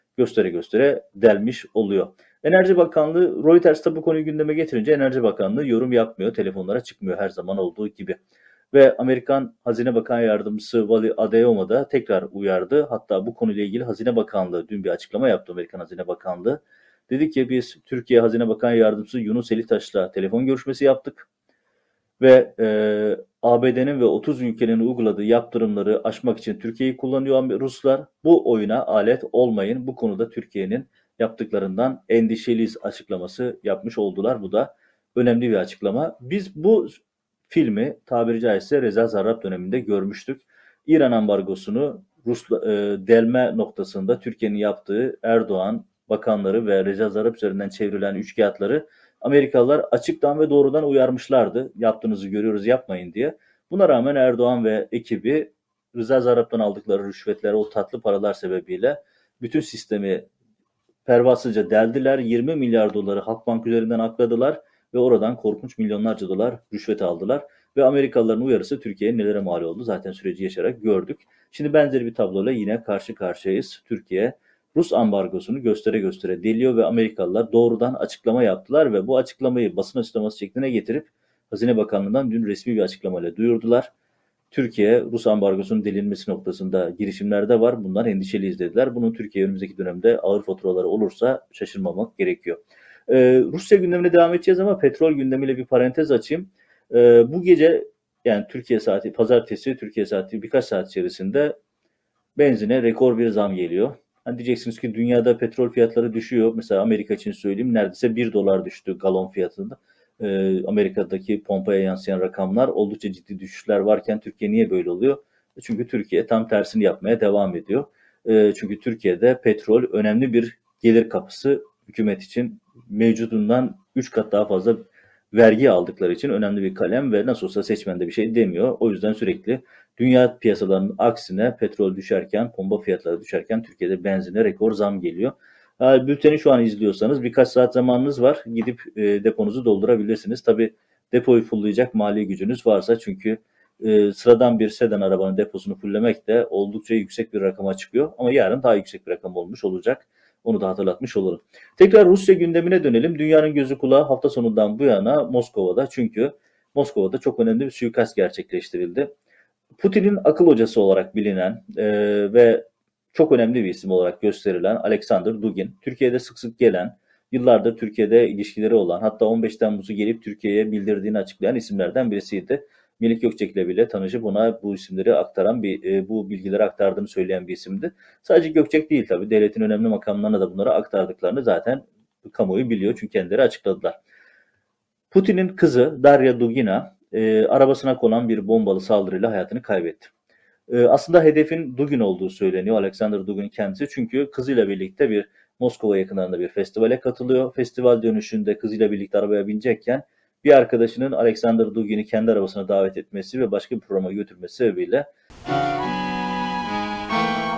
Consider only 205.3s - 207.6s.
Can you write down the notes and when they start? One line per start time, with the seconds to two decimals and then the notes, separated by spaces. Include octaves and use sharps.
205.46 C#3 E3 D4 F#4 F5
205.81 F#3 B3 G#5 B5
206.65 G#2 G#3
207.10 E3 A3 A#3 G5 C#6